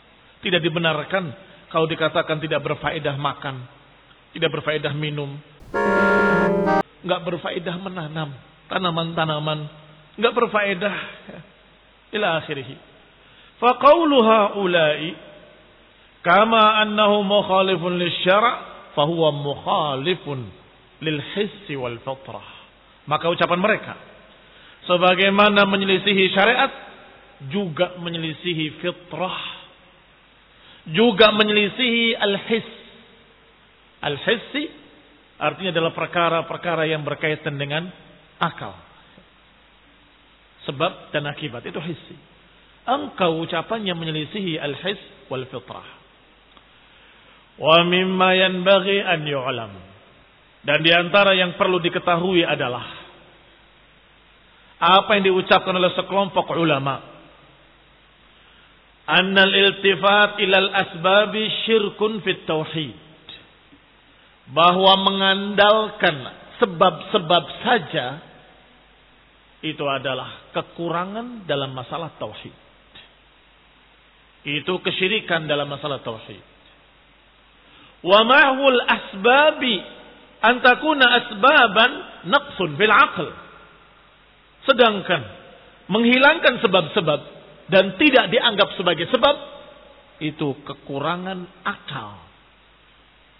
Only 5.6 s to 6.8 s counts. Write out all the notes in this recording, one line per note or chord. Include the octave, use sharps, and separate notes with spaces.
G#3 F4 A#4 C#5
G3
G3
G#3
G3
F3
G3
D#4 G4